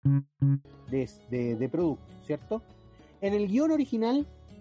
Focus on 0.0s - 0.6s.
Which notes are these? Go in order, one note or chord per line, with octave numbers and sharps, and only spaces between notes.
C#3
C#3